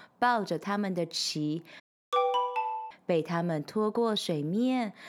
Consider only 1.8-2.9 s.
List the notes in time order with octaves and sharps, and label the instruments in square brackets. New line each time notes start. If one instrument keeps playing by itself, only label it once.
[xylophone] B4 G5 D6
B5
A5